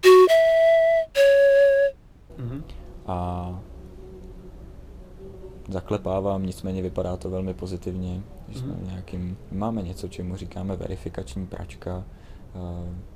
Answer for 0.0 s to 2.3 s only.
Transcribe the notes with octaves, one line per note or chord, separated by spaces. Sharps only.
F#4
E5
C#5